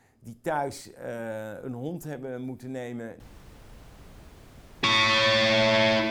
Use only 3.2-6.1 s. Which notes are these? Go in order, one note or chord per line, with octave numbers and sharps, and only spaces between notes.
E4 C#5